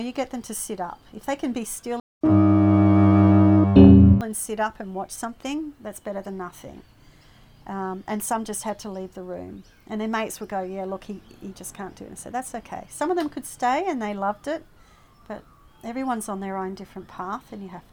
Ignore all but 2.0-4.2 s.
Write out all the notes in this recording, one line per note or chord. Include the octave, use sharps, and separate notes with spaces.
G2 D#4
F2 A#2 G3 C#4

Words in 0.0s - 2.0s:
you get them to sit up. If they can be still